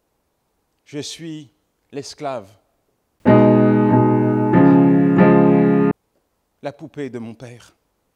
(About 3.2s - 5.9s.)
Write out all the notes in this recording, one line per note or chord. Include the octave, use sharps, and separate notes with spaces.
B2 G#3 D#4
B2 G#3 D#4
C#3 F3 G#3
C#3 F3 G#3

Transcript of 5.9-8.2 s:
la poupée de mon père.